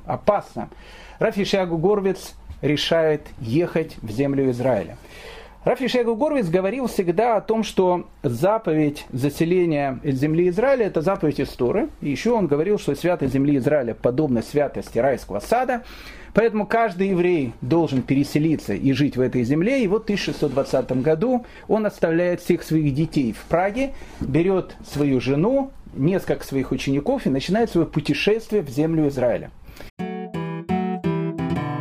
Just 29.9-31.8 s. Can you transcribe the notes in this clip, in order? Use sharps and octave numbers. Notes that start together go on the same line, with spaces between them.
F#3 A3
E3 G3
F#3 A3
E3 G3
C3 E3
E3
B2 D3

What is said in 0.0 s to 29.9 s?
Опасно. Рафи Шиагу Горвиц решает ехать в землю Израиля. Рафи Шегу Горвиц говорил всегда о том, что заповедь заселения земли Израиля– это заповедь истории. И еще он говорил, что святость земли Израиля подобна святости райского сада. Поэтому каждый еврей должен переселиться и жить в этой земле. И вот в 1620 году он оставляет всех своих детей в Праге, берет свою жену, несколько своих учеников и начинает свое путешествие в землю Израиля.